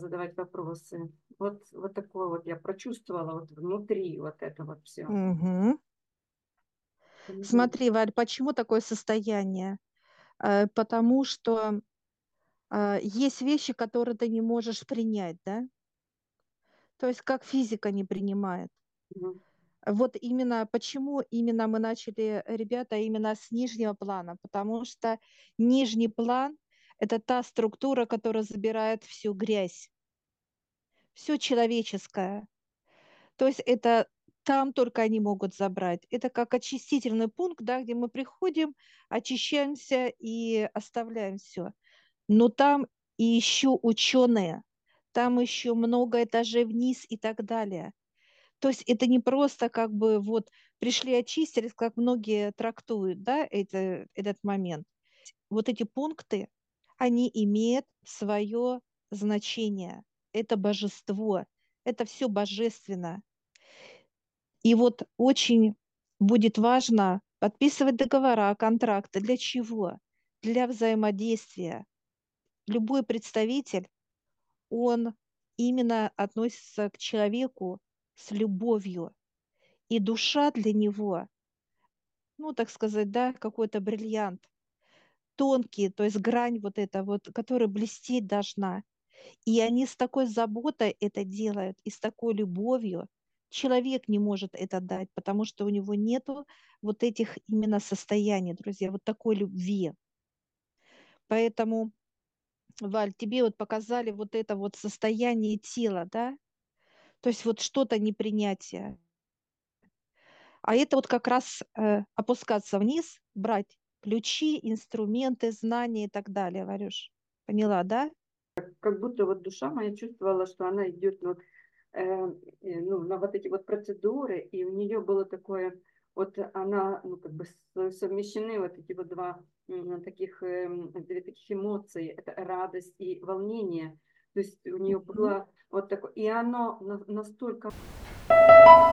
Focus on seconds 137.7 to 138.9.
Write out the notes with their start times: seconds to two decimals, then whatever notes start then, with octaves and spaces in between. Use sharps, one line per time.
138.30 E5
138.49 E5
138.66 B5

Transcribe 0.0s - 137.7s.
задавать вопросы. Вот, вот такое вот я прочувствовала вот внутри вот это вот все. Угу. Смотри, Валь, почему такое состояние? Э, потому что э, есть вещи, которые ты не можешь принять, да? То есть как физика не принимает. Угу. Вот именно почему именно мы начали, ребята, именно с нижнего плана, потому что нижний план– это та структура, которая забирает всю грязь, все человеческое. То есть это там только они могут забрать. Это как очистительный пункт, да, где мы приходим, очищаемся и оставляем все. Но там и еще ученые, там еще много этажей вниз и так далее. То есть это не просто как бы вот пришли очистились, как многие трактуют, да, это, этот момент. Вот эти пункты, они имеют свое значение. Это божество, это все божественно. И вот очень будет важно подписывать договора, контракты. Для чего? Для взаимодействия. Любой представитель, он именно относится к человеку с любовью. И душа для него, ну, так сказать, да, какой-то бриллиант, тонкий, то есть грань вот эта вот, которая блестеть должна. И они с такой заботой это делают, и с такой любовью, человек не может это дать, потому что у него нету вот этих именно состояний, друзья, вот такой любви. Поэтому, Валь, тебе вот показали вот это вот состояние тела, да? То есть вот что-то непринятие. А это вот как раз э, опускаться вниз, брать ключи, инструменты, знания и так далее, Варюш. Поняла, да? Как будто вот душа моя чувствовала, что она идет ну, Э, ну, на вот эти вот процедуры, и у нее было такое, вот она, ну, как бы совмещены вот эти вот два таких, эм, две таких эмоции, это радость и волнение. То есть у нее было вот такое, и оно настолько,